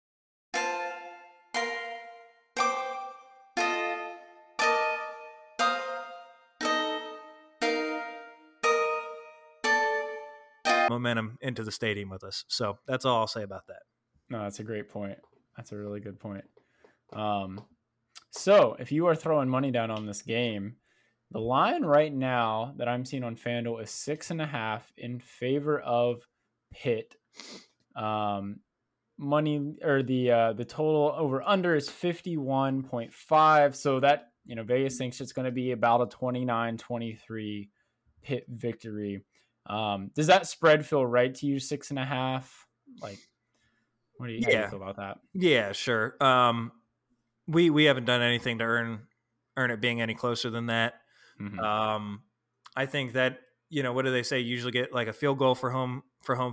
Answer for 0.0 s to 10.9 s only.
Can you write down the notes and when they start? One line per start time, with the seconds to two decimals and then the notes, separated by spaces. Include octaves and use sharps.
0.54 F4 C5 F5 A5
1.54 A#4 F5 C6
2.57 C5 G5 D6
3.57 F4 A4 D#5
4.59 A#4 D#5 A5 D6
5.59 C5 F5 A#5 D#6
6.61 D#4 A4 D#5
7.62 D#4 A#4 F5
8.63 A#4 D#5 A#5 D#6
9.64 A4 D5 A5
10.65 F4 A4 D#5 G5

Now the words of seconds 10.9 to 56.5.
momentum into the stadium with us. So that's all I'll say about that. No, that's a great point. That's a really good point. Um, so if you are throwing money down on this game, the line right now that I'm seeing on FanDuel is six and a half in favor of Pitt. Um, money or the uh, the total over under is 51.5. So that you know Vegas thinks it's going to be about a 29-23 Pitt victory. Um, does that spread feel right to you? Six and a half, like. What do you, how do you Yeah. feel about that? Yeah, sure. Um, we we haven't done anything to earn earn it being any closer than that. Mhm. Um, I think that you know what do they say? You usually get like a field goal for home for home